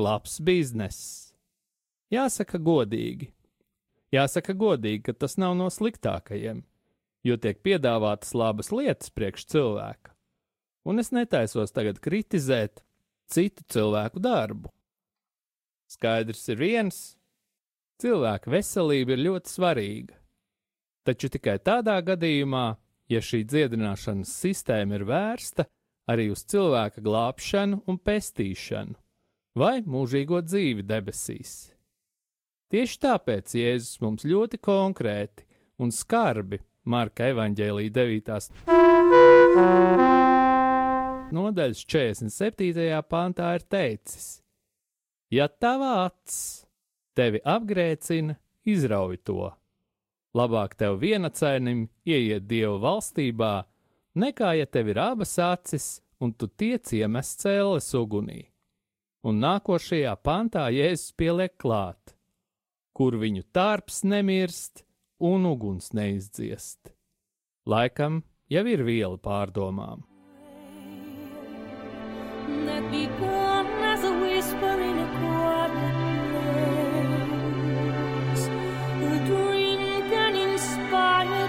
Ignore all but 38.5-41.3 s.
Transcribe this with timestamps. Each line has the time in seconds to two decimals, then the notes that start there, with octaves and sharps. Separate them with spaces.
38.68 E4 F4
39.11 B4
39.56 F#3
39.97 C4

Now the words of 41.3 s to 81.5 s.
nodaļas 47. pantā ir teicis: Ja tava acs tevi apgrēcina, izrauj to. Labāk tev vienacainim ieiet Dieva valstībā, nekā ja tev ir abas acis un tu tiec iemest cēles ugunī. Un nākošajā pantā Jēzus pieliek klāt, kur viņu tārps nemirst un uguns neizdziest. Laikam jau ir viela pārdomām. That begun as a whisper in a quiet place, a dream can inspire